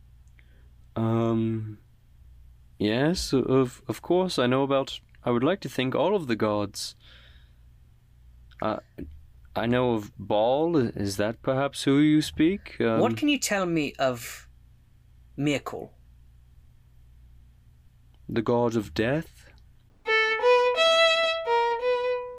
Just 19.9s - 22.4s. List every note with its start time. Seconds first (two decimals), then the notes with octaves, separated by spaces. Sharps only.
20.07 A4
20.42 B4
20.77 E5
21.47 A#4
21.82 B4